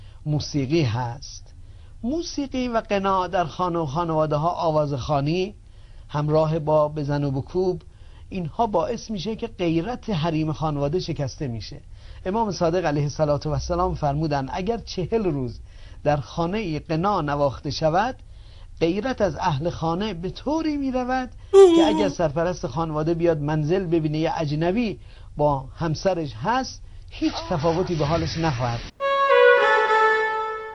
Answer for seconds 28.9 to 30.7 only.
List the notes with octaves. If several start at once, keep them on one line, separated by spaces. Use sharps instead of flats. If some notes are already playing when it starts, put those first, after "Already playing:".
C#5
B4
A4
A4